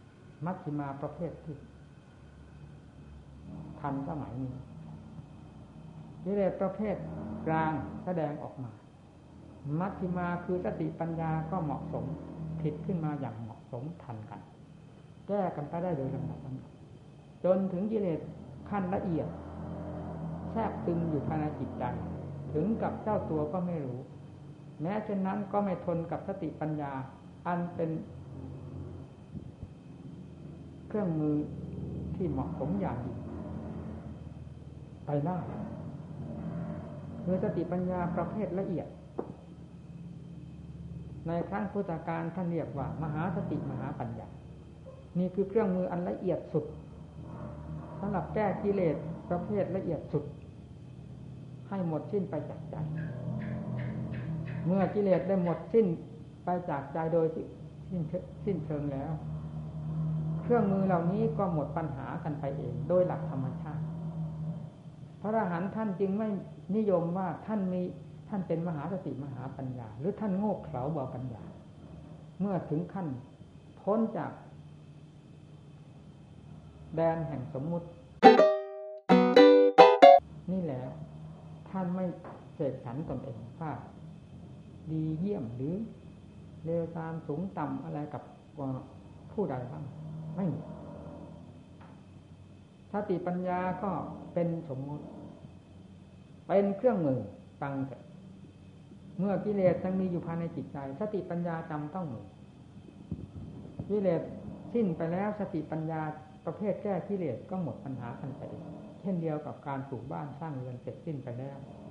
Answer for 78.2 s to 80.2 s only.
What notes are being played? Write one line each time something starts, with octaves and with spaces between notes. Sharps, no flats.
A3 B3 G4 A4
G4 D#5
F#3 B3
D4 G4 B4
G4 G#4 B4 E5 A5
C#5 F5 F#5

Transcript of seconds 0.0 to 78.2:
มัชฌิมาประเภทที่ทันสมัยนี้กิเลสประเภทกลางแสดงออกมามัชฌิมาคือสติปัญญาก็เหมาะสมผิดขึ้นมาอย่างเหมาะสมทันกันแก้กันไปได้โดยลำดับจนถึงกิเลสขั้นละเอียดแทรกซึมอยู่ภายในจิตใจถึงกับเจ้าตัวก็ไม่รู้แม้เช่นนั้นก็ไม่ทนกับสติปัญญาอันเป็นเครื่องมือที่เหมาะสมอย่างยิ่งไปได้คือสติปัญญาประเภทละเอียดในครั้งพุทธการท่านเรียกว่า มหาสติมหาปัญญานี่คือเครื่องมืออันละเอียดสุดสำหรับแก้กิเลสประเภทละเอียดสุดให้หมดสิ้นไปจากใจเมื่อกิเลสได้หมดสิ้นไปจากใจโดยสิ้นสิ้นเชิงแล้วเครื่องมือเหล่านี้ก็หมดปัญหากันไปเองโดยหลักธรรมชาติพระอรหันต์ท่านจึงไม่นิยมว่าท่านมีท่านเป็นมหาสติมหาปัญญา หรือท่านโง่เขลาเบาปัญญาเมื่อถึงขั้นพ้นจากแดนแห่งสมมุติ